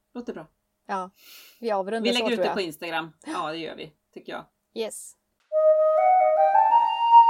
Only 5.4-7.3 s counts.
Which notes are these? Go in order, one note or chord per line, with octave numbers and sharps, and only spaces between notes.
D#5
D#5
F#5
D#5
G5
A5
A#5